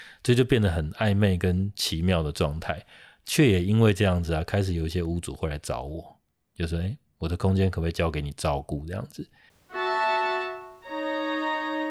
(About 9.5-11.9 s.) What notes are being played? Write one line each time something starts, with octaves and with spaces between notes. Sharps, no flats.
F#4 E5 A5
D#4 C#5 A#5